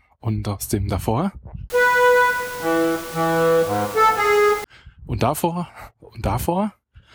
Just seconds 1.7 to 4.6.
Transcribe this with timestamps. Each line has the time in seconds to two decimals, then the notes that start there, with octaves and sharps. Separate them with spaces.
1.74 B4
2.61 E3
3.14 E3
3.65 G#2
3.96 A4
4.17 G#4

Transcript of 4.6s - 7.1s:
und davor und davor.